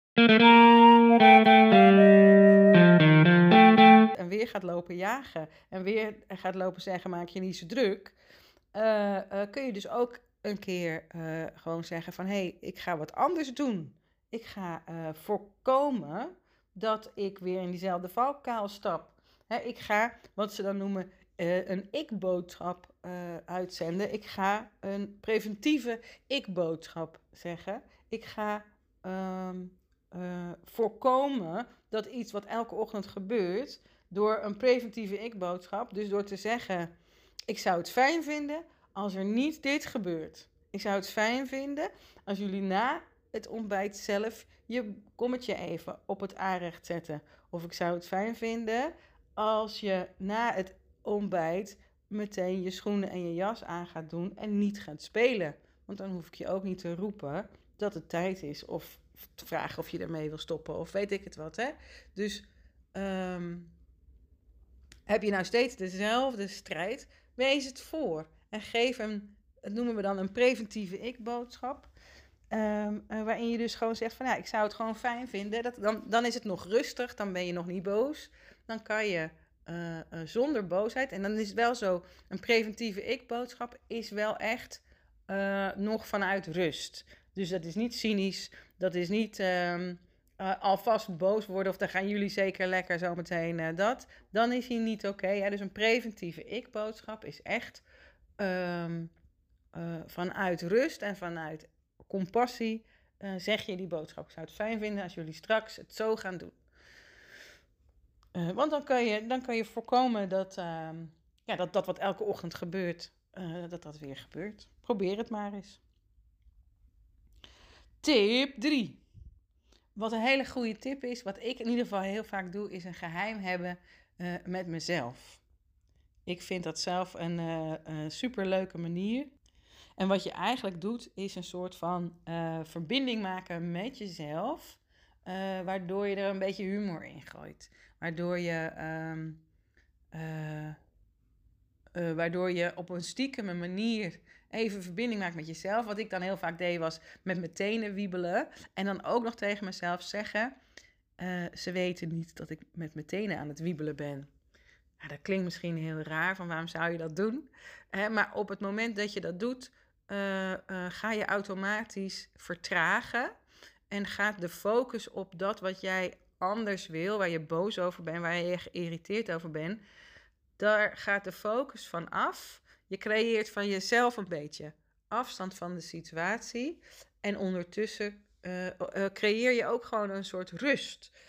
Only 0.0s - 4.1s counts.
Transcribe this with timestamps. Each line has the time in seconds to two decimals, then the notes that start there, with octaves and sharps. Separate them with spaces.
0.18 A#3
0.29 A3
0.40 A#3 A#5
1.10 F5
1.19 A3 G5
1.46 A3 G5
1.71 G3 F5
1.97 D#5
2.74 F3
3.00 D#3
3.25 F3
3.51 A3 G5
3.77 A3 G5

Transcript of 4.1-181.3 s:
en weer gaat lopen jagen en weer gaat lopen zeggen: Maak je niet zo druk. kun je dus ook een keer gewoon zeggen: van hé, hey, ik ga wat anders doen. Ik ga voorkomen dat ik weer in diezelfde valkuil stap. ik ga, wat ze dan noemen, een ik-boodschap uitzenden. Ik ga een preventieve ik-boodschap zeggen. Ik ga um, uh, voorkomen dat iets wat elke ochtend gebeurt, door een preventieve ik-boodschap, dus door te zeggen: Ik zou het fijn vinden als er niet dit gebeurt. Ik zou het fijn vinden als jullie na het ontbijt zelf je kommetje even op het aanrecht zetten. Of ik zou het fijn vinden als je na het ontbijt meteen je schoenen en je jas aan gaat doen en niet gaat spelen. Want dan hoef ik je ook niet te roepen dat het tijd is of vragen of je ermee wil stoppen of weet ik het wat. Hè? Dus ehm, heb je nou steeds dezelfde strijd, wees het voor en geef hem, dat noemen we dan een preventieve ik-boodschap. Um, waarin je dus gewoon zegt van ja, ik zou het gewoon fijn vinden. Dat, dan, dan is het nog rustig, dan ben je nog niet boos. Dan kan je uh, uh, zonder boosheid. En dan is het wel zo, een preventieve ik-boodschap is wel echt nog vanuit rust. Dus dat is niet cynisch, dat is niet um, alvast boos worden of dan gaan jullie zeker lekker zo meteen dat. Dan is hij niet oké. Dus een preventieve ik-boodschap is echt um, vanuit rust en vanuit compassie zeg je die boodschap. Ik zou het fijn vinden als jullie straks het zo gaan doen. Uh, want dan kan, je, dan kan je voorkomen dat, uh, ja, dat dat wat elke ochtend gebeurt, uh, dat dat weer gebeurt. Probeer het maar eens. Tip 3. Wat een hele goede tip is, wat ik in ieder geval heel vaak doe, is een geheim hebben uh, met mezelf. Ik vind dat zelf een, een superleuke manier. En wat je eigenlijk doet, is een soort van verbinding maken met jezelf uh, waardoor je er een beetje humor in gooit. Waardoor je, um, uh, waardoor je op een stiekeme manier even verbinding maakt met jezelf. Wat ik dan heel vaak deed was met mijn tenen wiebelen. En dan ook nog tegen mezelf zeggen... ze weten niet dat ik met mijn tenen aan het wiebelen ben. Nou, dat klinkt misschien heel raar, van waarom zou je dat doen? maar op het moment dat je dat doet, ga je automatisch vertragen en gaat de focus op dat wat jij anders wil, waar je boos over bent, waar je geïrriteerd over bent, daar gaat de focus van af. Je creëert van jezelf een beetje afstand van de situatie. En ondertussen uh, uh, creëer je ook gewoon een soort rust.